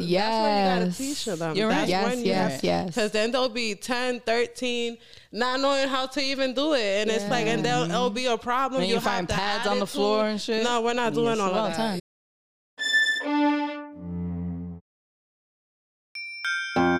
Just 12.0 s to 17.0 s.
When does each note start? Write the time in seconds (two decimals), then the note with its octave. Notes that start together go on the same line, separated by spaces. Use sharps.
12.81 A6
13.24 D4
13.94 F2
16.15 D7
16.45 F6 G6 C#7
16.76 F2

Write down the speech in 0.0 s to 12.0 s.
Yes. That's what you gotta teach them. You're right. That's Yes, when yes, yes. Because then they'll be 10, 13, not knowing how to even do it. And it's like, and it'll be a problem. And you You'll have find pads on the floor and shit. No, we're not doing Yes, all of that, time.